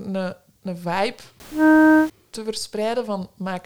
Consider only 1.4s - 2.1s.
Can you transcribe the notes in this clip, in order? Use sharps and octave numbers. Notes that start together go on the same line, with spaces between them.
D#4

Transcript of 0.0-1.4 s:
een, een vibe